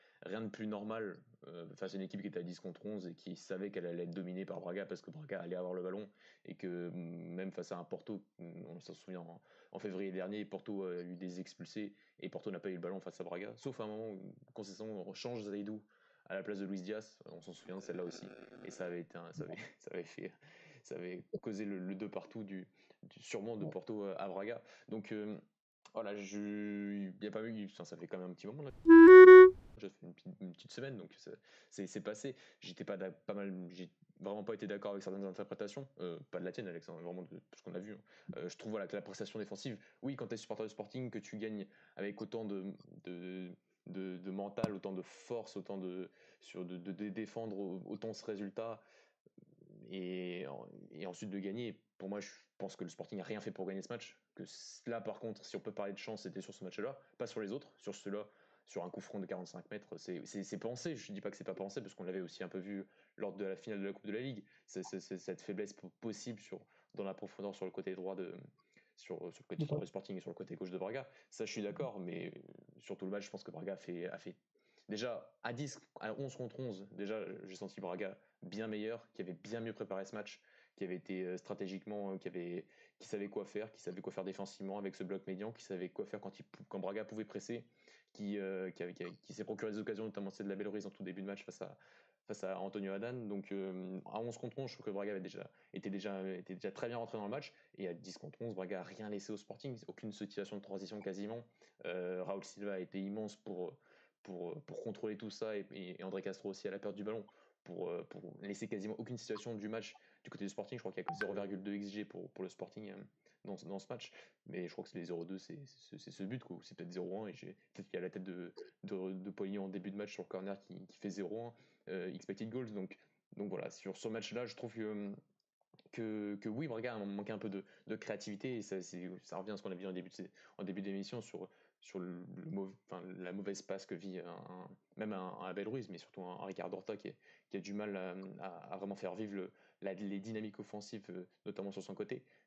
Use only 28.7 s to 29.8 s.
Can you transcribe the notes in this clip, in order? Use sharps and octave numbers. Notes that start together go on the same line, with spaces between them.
E4
F#4
F#4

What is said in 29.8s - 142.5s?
déjà fait une, petite semaine, donc c'est passé. J'étais pas pas mal, j'ai vraiment pas été d'accord avec certaines interprétations, euh, pas de la tienne, Alexandre, vraiment de ce qu'on a vu. Hein. Euh, je trouve voilà que la prestation défensive, oui, quand tu es supporter de Sporting, que tu gagnes avec autant de, de de, mental, autant de force, autant de, sur de, de, défendre autant ce résultat et, et, ensuite de gagner. Pour moi, je pense que le Sporting n'a rien fait pour gagner ce match là, par contre, si on peut parler de chance, c'était sur ce match-là, pas sur les autres. Sur ceux-là, sur un coup franc de 45 mètres, c'est pensé. Je ne dis pas que c'est pas pensé, parce qu'on l'avait aussi un peu vu lors de la finale de la Coupe de la Ligue. Cette faiblesse possible sur, dans la profondeur sur le côté droit de. Sur, le côté droit du Sporting et sur le côté gauche de Braga. Ça, je suis d'accord, mais sur tout le match, je pense que Braga a fait, déjà à 10, à 11 contre 11, déjà j'ai senti Braga bien meilleur, qui avait bien mieux préparé ce match, qui avait été euh, stratégiquement, euh, qui, avait, qui savait quoi faire, qui savait quoi faire défensivement avec ce bloc médian, qui savait quoi faire quand, Braga pouvait presser, qui, euh, qui, qui, s'est procuré des occasions, notamment celle de la Belle en tout début de match face à, face à Antonio Adan. Donc à 11 contre 11, je trouve que Braga avait déjà, était, déjà, déjà très bien rentré dans le match. Et à 10 contre 11, Braga n'a rien laissé au Sporting, aucune situation de transition quasiment. Raoul Silva a été immense pour, pour, pour contrôler tout ça et André Castro aussi à la perte du ballon. Pour, pour, laisser quasiment aucune situation du match du côté du Sporting, je crois qu'il y a que 0,2 XG pour, pour le Sporting euh, dans, dans, ce match. Mais je crois que c'est les 0,2, c'est ce but. C'est peut-être 0,1. Et peut-être qu'il y a la tête de, de, de en début de match sur le corner qui, qui fait 0,1 euh, expected goals. Donc, donc voilà, sur ce match-là, je trouve que que, que, oui, Braga manqué un peu de, de créativité et ça, ça, revient à ce qu'on a vu en début en début d'émission sur sur le, la mauvaise passe que vit même un, un, Abel Ruiz, mais surtout un, Ricardo Horta qui, a du mal à, vraiment faire vivre le, les dynamiques offensives, euh, notamment sur son côté.